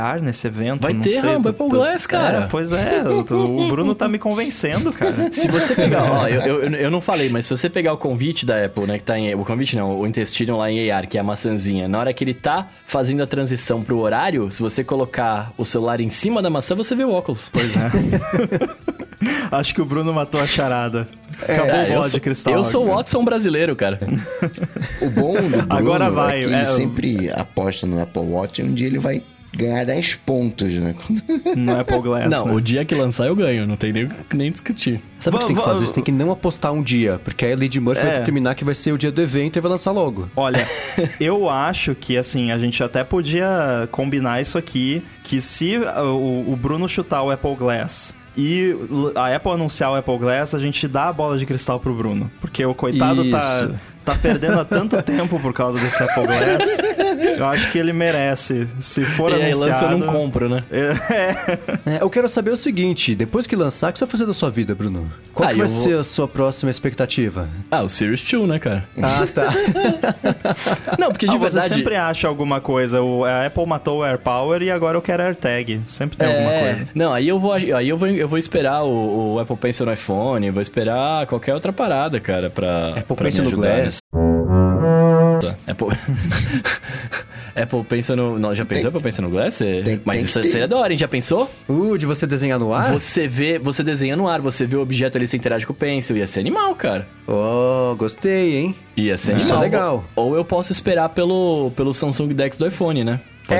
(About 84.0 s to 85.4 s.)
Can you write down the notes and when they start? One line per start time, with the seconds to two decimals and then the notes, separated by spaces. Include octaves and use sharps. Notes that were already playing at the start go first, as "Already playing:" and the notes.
84.14 E2
84.47 F#2
84.79 E3